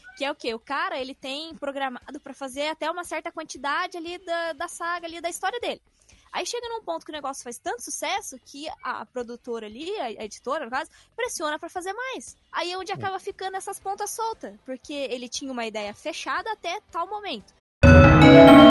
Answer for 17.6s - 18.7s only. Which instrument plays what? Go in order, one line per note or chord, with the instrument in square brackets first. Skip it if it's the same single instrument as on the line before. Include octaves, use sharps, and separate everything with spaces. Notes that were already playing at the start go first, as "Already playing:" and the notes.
[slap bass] E2 D3 B3 [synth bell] C#5 E6
[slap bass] C#2 D#3 [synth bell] D#4
[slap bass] C#4 [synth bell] B4 D#5 G#5
[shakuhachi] E5
[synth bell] A#3 D4 G7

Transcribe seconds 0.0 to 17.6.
Que é o que? O cara, ele tem programado pra fazer até uma certa quantidade ali da, da saga, ali da história dele. Aí chega num ponto que o negócio faz tanto sucesso que a produtora ali, a editora, no caso, pressiona pra fazer mais. Aí é onde acaba ficando essas pontas soltas. Porque ele tinha uma ideia fechada até tal momento.